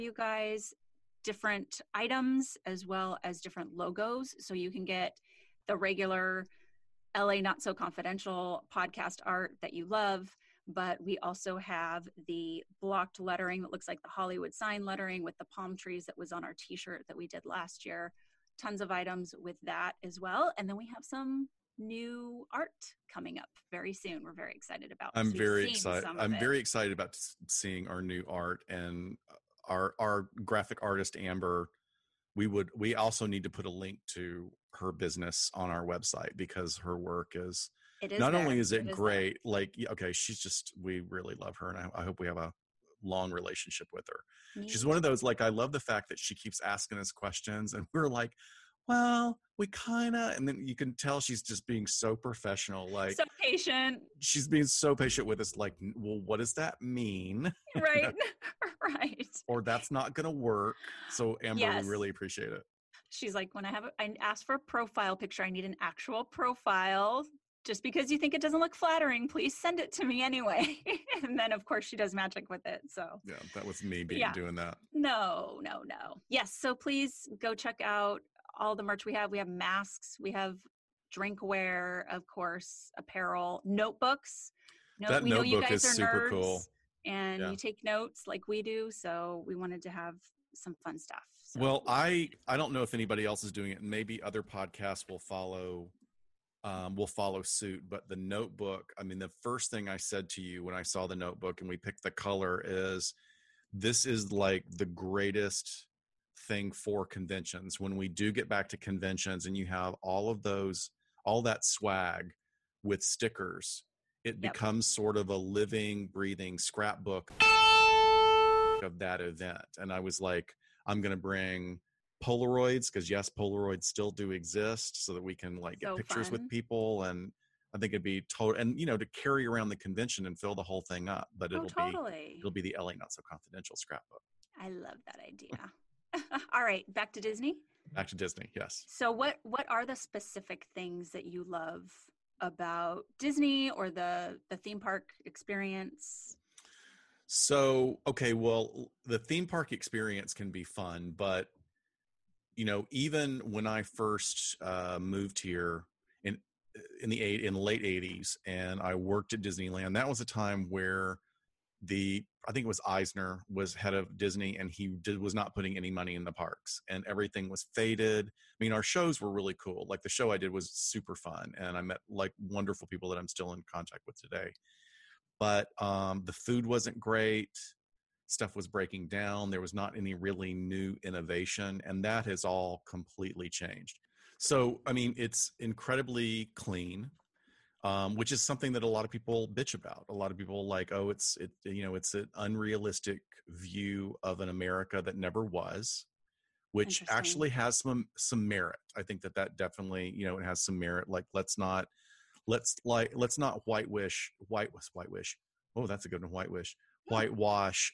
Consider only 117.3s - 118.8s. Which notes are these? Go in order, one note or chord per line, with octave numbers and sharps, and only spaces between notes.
A4